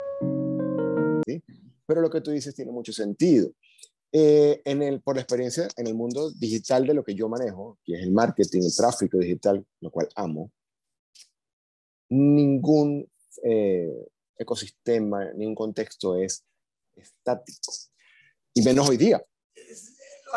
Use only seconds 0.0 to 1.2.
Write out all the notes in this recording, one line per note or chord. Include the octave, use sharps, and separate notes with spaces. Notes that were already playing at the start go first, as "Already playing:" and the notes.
Already playing: C#5
C#3 F#3 C4 D#4
C5
A#4
D#3 A#3 D#4 A#4